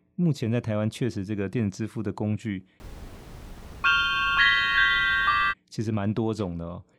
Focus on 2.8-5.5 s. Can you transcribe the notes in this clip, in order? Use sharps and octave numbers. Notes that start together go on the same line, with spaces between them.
C#6 F6 G6 E7 F7 G7
C#6 F6 G#6 A#6 B6 G7
G6 G#6
D6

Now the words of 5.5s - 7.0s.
其实蛮多种的哦。